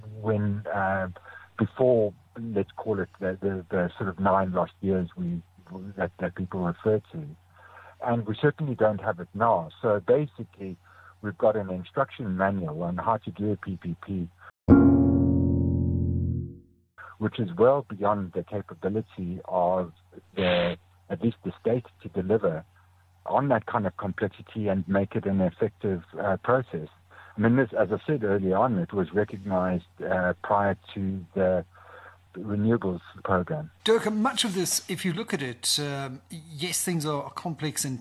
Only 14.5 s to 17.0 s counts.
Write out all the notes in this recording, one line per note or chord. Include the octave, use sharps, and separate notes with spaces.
F1 A#2 C#4